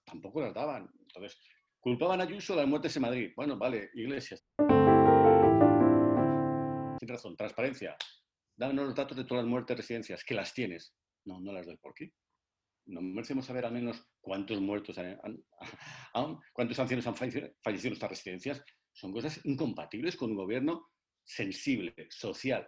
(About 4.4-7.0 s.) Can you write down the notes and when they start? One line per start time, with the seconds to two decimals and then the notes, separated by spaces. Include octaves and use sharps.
4.59 D4
4.69 G2 D3 A3 C4
4.87 E4 G4
5.05 G4 A#4
5.24 F4 A4
5.43 A2 E3 E4 G4
5.61 D4 F4
5.80 C4 E4
6.16 D3 C4 E4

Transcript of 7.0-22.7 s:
tienes razón, transparencia. Dámonos los datos de todas las muertes de residencias, que las tienes. No, no las doy. ¿Por qué? No merecemos saber al menos cuántos muertos, han, cuántos ancianos han fallecido, fallecido en estas residencias. Son cosas incompatibles con un gobierno sensible, social,